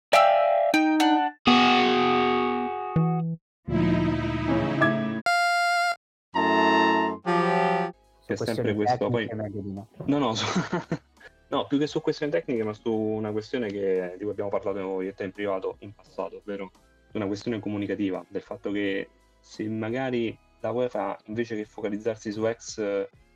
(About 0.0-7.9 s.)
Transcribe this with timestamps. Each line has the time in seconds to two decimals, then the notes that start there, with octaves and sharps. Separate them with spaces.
0.13 D5 E5 F5 G5 G#5 E6
0.74 D#4 G5
1.00 D4 F#5
1.47 B3 F#4 G#4
2.96 E3
3.68 D2 A#2 F3 G#3 D#4 E4
4.48 A2 C#3 E3 C#4
4.81 A2 E5 D6 G#6
5.26 F5
6.35 F#2 A3 E4 A5 A#5 C6
7.26 F3 F#3 G4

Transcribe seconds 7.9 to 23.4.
c'è sempre questo. Poi... No, no, no, su... no, più che su questioni tecniche, ma su una questione che, di cui abbiamo parlato io e te in privato in passato, ovvero una questione comunicativa, del fatto che se magari la UEFA invece che focalizzarsi su ex